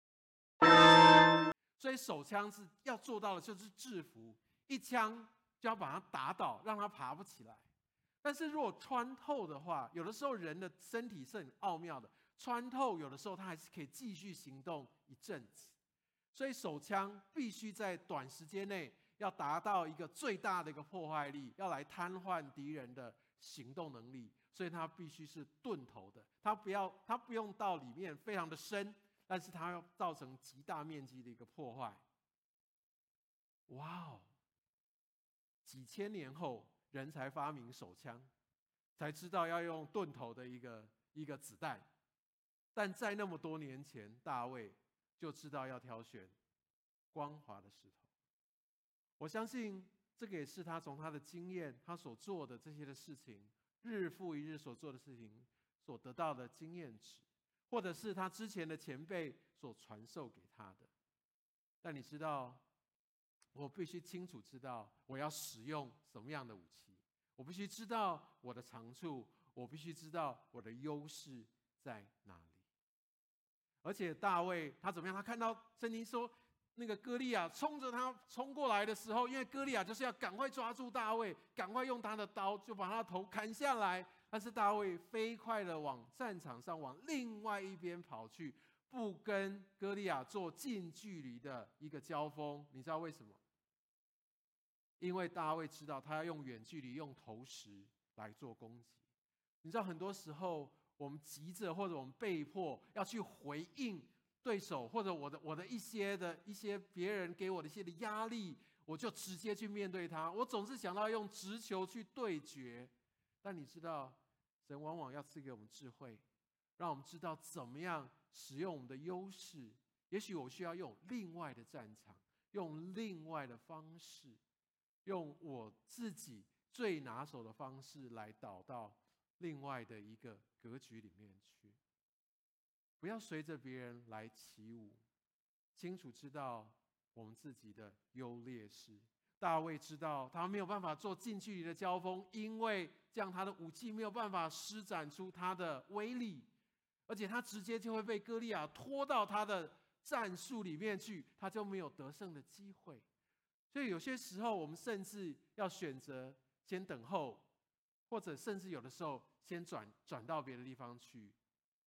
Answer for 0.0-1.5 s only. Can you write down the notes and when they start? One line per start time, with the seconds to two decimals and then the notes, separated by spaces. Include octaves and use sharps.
0.62 E3 D#4 C5 A5 E6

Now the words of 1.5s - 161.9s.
所以手枪是要做到的就是制服，一枪就要把它打倒，让它爬不起来。但是如果穿透的话，有的时候人的身体是很奥妙的，穿透有的时候它还是可以继续行动一阵子。所以手枪必须在短时间内要达到一个最大的一个破坏力，要来瘫痪敌人的行动能力。所以它必须是钝头的，它不要，它不用到里面非常的深，但是它要造成极大面积的一个破坏。哇哦！几千年后，人才发明手枪，才知道要用钝头的一个一个子弹，但在那么多年前，大卫就知道要挑选光滑的石头。我相信这个也是他从他的经验，他所做的这些的事情。日复一日所做的事情，所得到的经验值，或者是他之前的前辈所传授给他的。但你知道，我必须清楚知道我要使用什么样的武器，我必须知道我的长处，我必须知道我的优势在哪里。而且大卫他怎么样？他看到圣经说。那个歌利亚冲着他冲过来的时候，因为歌利亚就是要赶快抓住大卫，赶快用他的刀就把他的头砍下来。但是大卫飞快的往战场上往另外一边跑去，不跟歌利亚做近距离的一个交锋。你知道为什么？因为大卫知道他要用远距离用投石来做攻击。你知道很多时候我们急着或者我们被迫要去回应。对手或者我的我的一些的一些别人给我的一些的压力，我就直接去面对他。我总是想到用直球去对决，但你知道，神往往要赐给我们智慧，让我们知道怎么样使用我们的优势。也许我需要用另外的战场，用另外的方式，用我自己最拿手的方式来导到另外的一个格局里面去。不要随着别人来起舞，清楚知道我们自己的优劣势。大卫知道他没有办法做近距离的交锋，因为这样他的武器没有办法施展出他的威力，而且他直接就会被歌利亚拖到他的战术里面去，他就没有得胜的机会。所以有些时候，我们甚至要选择先等候，或者甚至有的时候先转转到别的地方去，